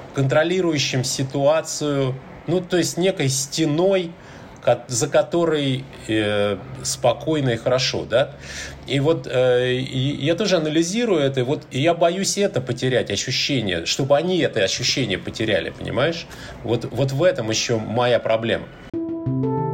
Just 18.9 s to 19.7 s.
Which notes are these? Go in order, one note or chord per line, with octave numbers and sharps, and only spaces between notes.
E4
E4
C3
A4
D#3